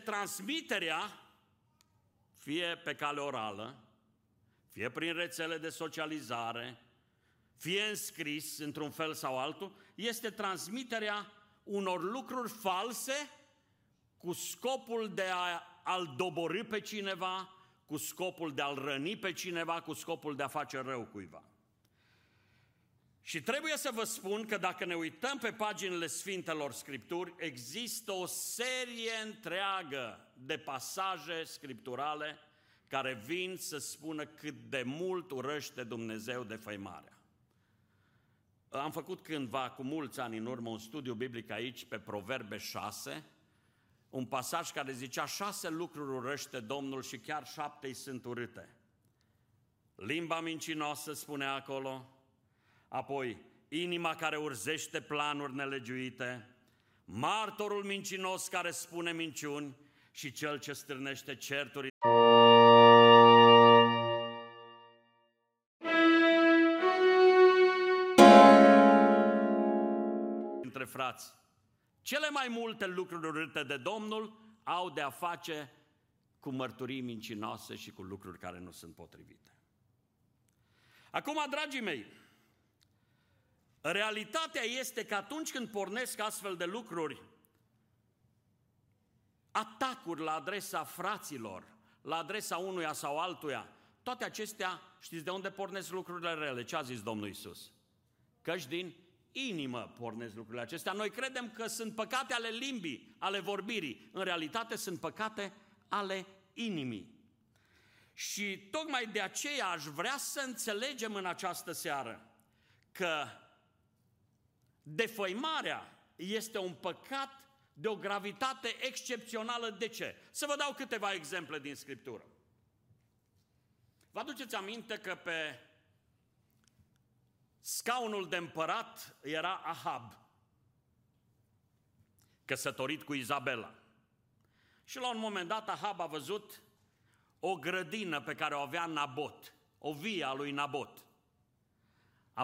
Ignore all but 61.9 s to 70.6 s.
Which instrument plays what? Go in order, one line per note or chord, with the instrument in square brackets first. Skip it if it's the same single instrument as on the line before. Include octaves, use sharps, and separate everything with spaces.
[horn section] A#2 D5 A#5
[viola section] E4
F#4
[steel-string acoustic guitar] G#3 A3 C#4 F4